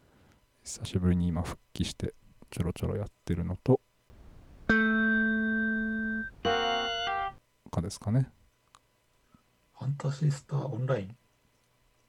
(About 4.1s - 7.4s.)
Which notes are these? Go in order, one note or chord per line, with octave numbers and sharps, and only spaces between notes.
A3 G6
A#3 C4 F#4 A#4 F5 F#6
G4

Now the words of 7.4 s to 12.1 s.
かですかね。ファンタシスタオンライン？